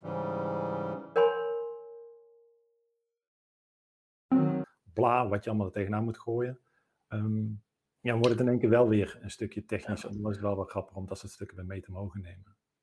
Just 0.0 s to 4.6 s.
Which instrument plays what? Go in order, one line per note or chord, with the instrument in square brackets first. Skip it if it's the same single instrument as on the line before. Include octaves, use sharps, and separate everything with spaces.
[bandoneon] G#2 C#3 E3 G3
[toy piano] A#4 C#5 G#5 B5 C6
[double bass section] D#3 F#3 [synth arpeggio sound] C4